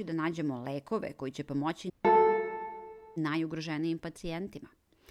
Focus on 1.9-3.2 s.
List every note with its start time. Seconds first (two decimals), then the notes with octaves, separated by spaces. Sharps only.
2.05 A4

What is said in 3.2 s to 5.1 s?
najugroženijim pacijentima.